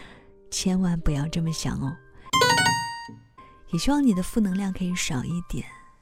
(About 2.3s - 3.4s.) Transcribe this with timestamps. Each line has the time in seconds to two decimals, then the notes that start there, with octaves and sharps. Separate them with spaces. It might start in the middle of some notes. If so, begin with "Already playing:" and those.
2.33 C6
2.41 B4
2.50 A#5
2.58 F#5
2.66 A#5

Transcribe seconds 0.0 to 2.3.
千万不要这么想哦。